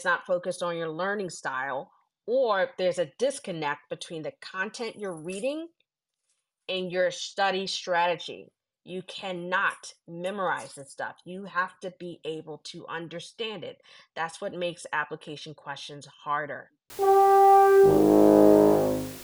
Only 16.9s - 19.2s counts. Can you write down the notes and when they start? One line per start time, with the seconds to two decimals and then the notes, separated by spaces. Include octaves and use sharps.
17.01 G4
17.85 G#1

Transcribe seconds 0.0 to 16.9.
not focused on your learning style, or there's a disconnect between the content you're reading in your study strategy. You cannot memorize this stuff. You have to be able to understand it. That's what makes application questions harder.